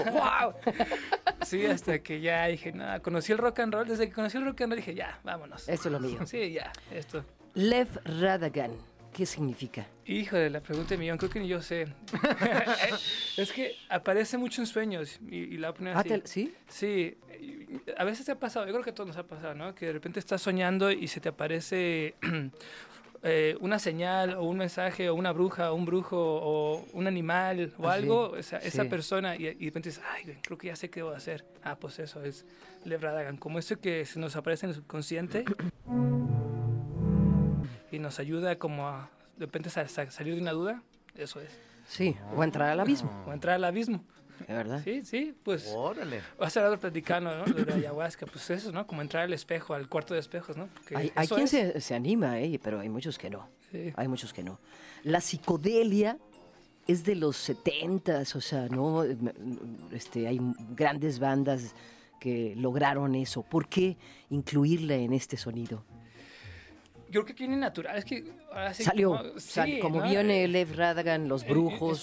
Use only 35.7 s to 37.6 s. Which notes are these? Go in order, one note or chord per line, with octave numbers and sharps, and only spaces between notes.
C#3 B3
A#2 D3
A1 D2 D3 E3 G3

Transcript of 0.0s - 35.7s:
¡Wow! Sí, hasta que ya dije, nada, conocí el rock and roll. Desde que conocí el rock and roll dije, ya, vámonos. Esto es lo mío. Sí, ya, esto. Lev Radagan. ¿Qué significa? Hijo de la pregunta de millón, creo que ni yo sé. es que aparece mucho en sueños y, y la voy a Ah, así. te- ¿Sí? Sí, a veces te ha pasado, yo creo que a todos nos ha pasado, ¿no? Que de repente estás soñando y se te aparece eh, una señal o un mensaje o una bruja o un brujo o un animal o Ah, sí, algo, esa, esa sí. persona y, y de repente dices, ay, creo que ya sé qué debo hacer. Ah, pues eso es Lev Radagan, como eso que se nos aparece en el subconsciente